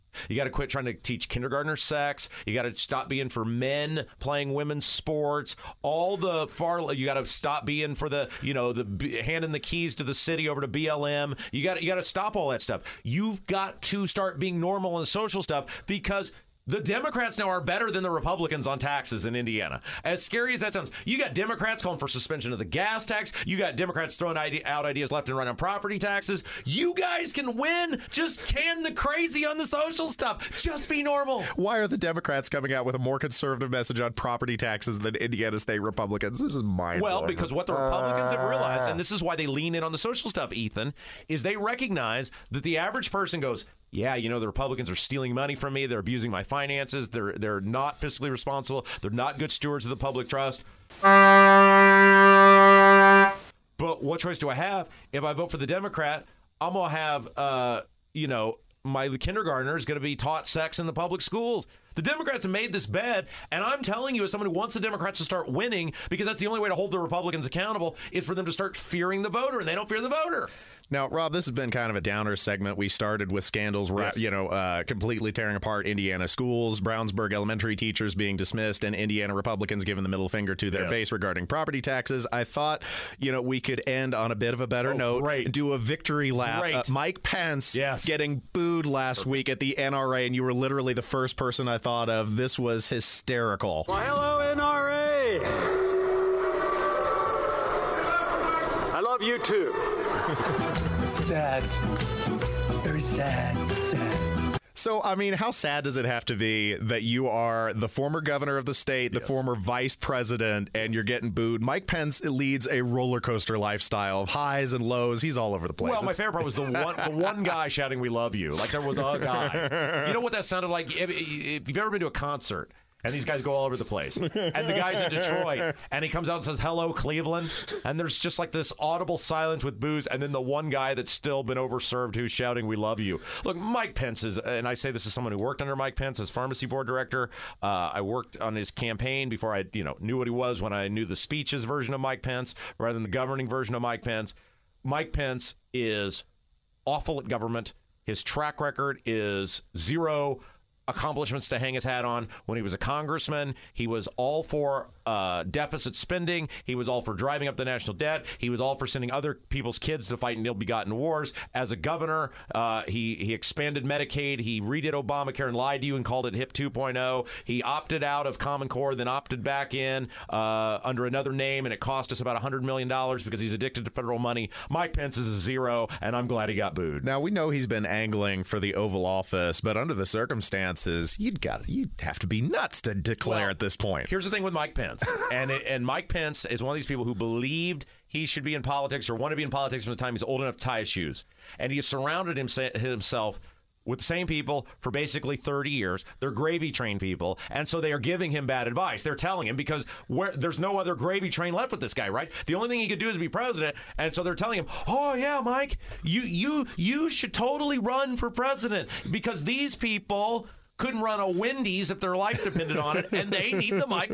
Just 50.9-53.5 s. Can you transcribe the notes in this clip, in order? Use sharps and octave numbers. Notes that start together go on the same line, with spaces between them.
G3 G4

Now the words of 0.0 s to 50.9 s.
You got to quit trying to teach kindergartner sex. You got to stop being for men playing women's sports. All the far you got to stop being for the you know the handing the keys to the city over to BLM. You got you got to stop all that stuff. You've got to start being normal and social stuff because the Democrats now are better than the Republicans on taxes in Indiana. As scary as that sounds, you got Democrats calling for suspension of the gas tax. You got Democrats throwing ide- out ideas left and right on property taxes. You guys can win. Just can the crazy on the social stuff. Just be normal. Why are the Democrats coming out with a more conservative message on property taxes than Indiana state Republicans? This is mind Well, because what the Republicans have realized, and this is why they lean in on the social stuff, Ethan, is they recognize that the average person goes, yeah, you know, the Republicans are stealing money from me. They're abusing my finances. They're they're not fiscally responsible. They're not good stewards of the public trust.